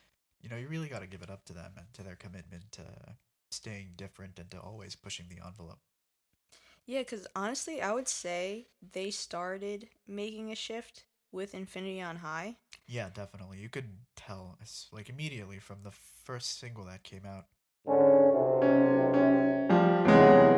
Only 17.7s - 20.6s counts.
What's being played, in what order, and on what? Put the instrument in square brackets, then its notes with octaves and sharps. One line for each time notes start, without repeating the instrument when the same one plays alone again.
[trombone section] G#2 D3 C#4
B1 C3
[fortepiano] C#4
C#4
F3 G3
[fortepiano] E2 C3 G#3 [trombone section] G2 E3 F#3